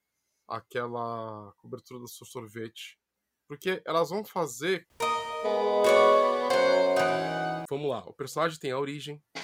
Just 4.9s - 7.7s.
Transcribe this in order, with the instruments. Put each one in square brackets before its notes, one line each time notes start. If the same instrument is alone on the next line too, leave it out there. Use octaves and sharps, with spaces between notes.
[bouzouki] A#4 D#5
[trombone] G#3 [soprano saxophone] B3
[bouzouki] F#4 C#5 D5
[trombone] F#2 [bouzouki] F#3 F#5 [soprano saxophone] C5
[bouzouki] E3 D#4 [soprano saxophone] F#5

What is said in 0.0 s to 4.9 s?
aquela cobertura do seu sorvete. Porque elas vão fazer.